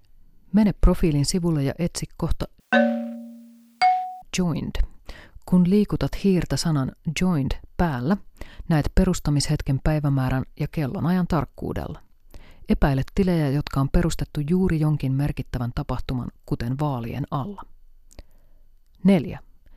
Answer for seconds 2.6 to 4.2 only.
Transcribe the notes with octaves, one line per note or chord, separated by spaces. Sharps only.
A#3 C#5 D5
F#5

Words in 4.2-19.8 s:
Joined. Kun liikutat hiirtä sanan Joined päällä, näet perustamishetken päivämäärän ja kellonajan tarkkuudella. Epäile tilejä, jotka on perustettu juuri jonkin merkittävän tapahtuman, kuten vaalien alla. 4.